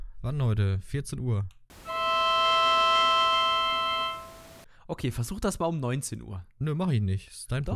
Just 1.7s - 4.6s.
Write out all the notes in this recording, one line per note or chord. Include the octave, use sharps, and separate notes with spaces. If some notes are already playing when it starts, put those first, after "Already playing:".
E5 C6